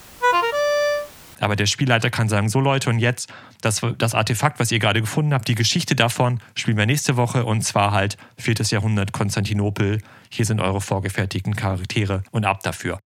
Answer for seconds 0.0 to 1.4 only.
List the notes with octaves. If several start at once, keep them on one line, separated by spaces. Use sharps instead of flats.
B4
F4
A#4
D5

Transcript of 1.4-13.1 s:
Aber der Spielleiter kann sagen, so Leute, und jetzt das, das Artefakt, was ihr gerade gefunden habt, die Geschichte davon spielen wir nächste Woche und zwar halt 4. Jahrhundert Konstantinopel hier sind eure vorgefertigten Charaktere und ab dafür.